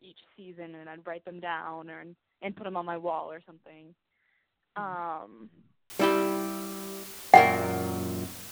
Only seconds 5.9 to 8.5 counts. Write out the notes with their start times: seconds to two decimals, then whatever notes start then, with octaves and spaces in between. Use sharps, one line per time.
5.99 G3 E4 G4
7.34 F#2 A#2 A#4 F#5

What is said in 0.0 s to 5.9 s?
each season and I'd write them down or and put them on my wall or something. Um